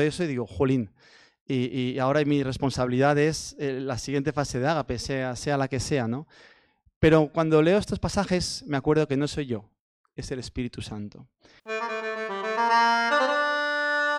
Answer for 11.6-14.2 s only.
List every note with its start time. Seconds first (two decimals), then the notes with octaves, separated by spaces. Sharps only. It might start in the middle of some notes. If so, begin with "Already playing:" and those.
11.68 A3
11.80 A#3
11.89 A3
12.02 A3
12.16 A3
12.29 G3
12.43 A3
12.57 A#3
12.69 A#3
13.11 D4
13.20 C4
13.28 D4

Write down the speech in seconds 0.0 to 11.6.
eso y digo, jolín. Y, ahora mi responsabilidad es eh, la siguiente fase de Ágape, sea, sea la que sea, ¿no? Pero cuando leo estos pasajes me acuerdo que no soy yo, es el Espíritu Santo.